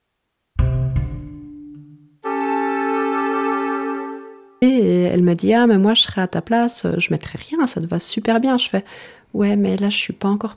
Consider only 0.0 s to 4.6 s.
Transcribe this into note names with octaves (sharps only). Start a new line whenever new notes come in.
C3
D3
C#4 G4 A4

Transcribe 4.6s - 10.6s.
Et elle m'a dit, ah, mais moi, je serais à ta place, je mettrais rien, ça te va super bien. Je fais, ouais, mais là, je suis pas encore